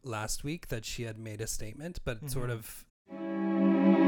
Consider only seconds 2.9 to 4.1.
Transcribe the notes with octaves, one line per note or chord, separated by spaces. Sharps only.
G3 C#4 E4